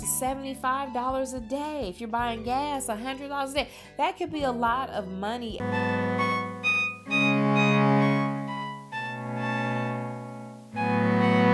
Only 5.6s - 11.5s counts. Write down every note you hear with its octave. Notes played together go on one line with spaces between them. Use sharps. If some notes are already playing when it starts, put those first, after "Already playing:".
Already playing: G#2 F#3 B3
A5
C#6
D#6
C#3 G#3 C#4 D#6
D#6
C#6
B5
B2 A3 C#4 A5
A5
A2 F#3 B3 G#5
F#5